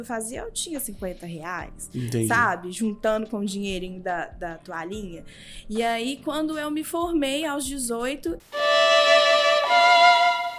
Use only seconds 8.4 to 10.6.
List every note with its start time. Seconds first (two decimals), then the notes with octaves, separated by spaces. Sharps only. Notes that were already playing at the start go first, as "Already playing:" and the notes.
8.57 D5 E5
9.67 F5 B5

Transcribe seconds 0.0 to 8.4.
eu fazia, eu tinha 50 reais. Entendi. Sabe? Juntando com o dinheirinho da, da toalhinha. E aí, quando eu me formei aos 18,